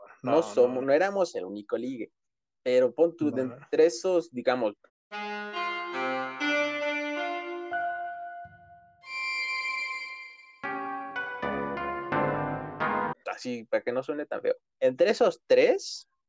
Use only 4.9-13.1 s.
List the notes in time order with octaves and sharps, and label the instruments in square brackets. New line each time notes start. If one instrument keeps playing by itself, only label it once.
[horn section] G#3
F4
C3
D4
D4
F4
[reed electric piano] F5 F#6
[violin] C6 D7
[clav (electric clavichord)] C#4 G4
B4 F#5
C#2 B3 D5
F4
G#1 D3 B3 C4 D4 C5
D#3 G#3 A#3 B3 F4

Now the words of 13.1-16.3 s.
así, para que no suene tan feo, entre esos tres,